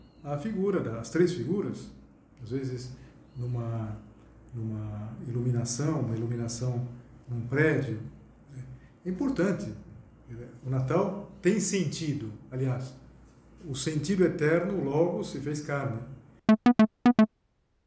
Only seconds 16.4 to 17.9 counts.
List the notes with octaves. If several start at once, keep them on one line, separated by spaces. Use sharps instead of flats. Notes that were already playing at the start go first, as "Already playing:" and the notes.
A3
B3
A3
B3
A3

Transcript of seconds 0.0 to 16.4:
a figura, das três figuras, às vezes numa, numa iluminação, uma iluminação num prédio. Né? É importante. O Natal tem sentido, aliás, o sentido eterno logo se fez carne.